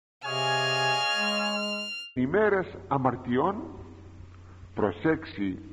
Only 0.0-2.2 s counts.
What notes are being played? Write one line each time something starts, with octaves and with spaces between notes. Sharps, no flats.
C3 G#4 C#5 D#5 F5 G#5 F6
G#3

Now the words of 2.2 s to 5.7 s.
ημέρες αμαρτιών προσέξει